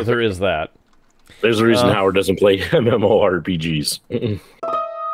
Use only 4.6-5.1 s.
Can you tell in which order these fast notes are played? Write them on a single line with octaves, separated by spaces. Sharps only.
E5 D#6 D#5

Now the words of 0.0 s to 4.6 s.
there is that. There's a reason Uh, Howard doesn't play MMORPGs.